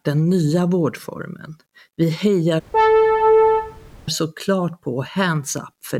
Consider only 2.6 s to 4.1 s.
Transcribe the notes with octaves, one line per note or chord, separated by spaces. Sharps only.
A4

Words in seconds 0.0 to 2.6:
den nya vårdformen. Vi hejar